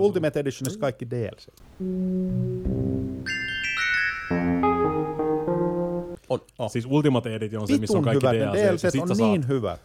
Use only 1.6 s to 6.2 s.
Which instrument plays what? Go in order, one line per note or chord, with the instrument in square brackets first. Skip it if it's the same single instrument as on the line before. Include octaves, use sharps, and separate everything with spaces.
[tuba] F#3
[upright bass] B2
[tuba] C2 [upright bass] F#2 A#2
[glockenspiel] G6 A6 C7 F7
G7
B6 D7 E7
E6 F#6 A#6 B6 C#7
G#6 A6
[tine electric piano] F2
G#4
D#3
D#3
F3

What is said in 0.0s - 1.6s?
Ultimate Editionissa kaikki DLC?